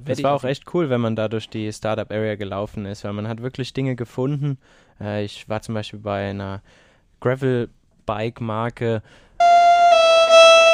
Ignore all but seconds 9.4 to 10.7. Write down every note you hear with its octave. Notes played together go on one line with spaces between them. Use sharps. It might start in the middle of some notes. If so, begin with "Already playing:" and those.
Already playing: F5
E5
E5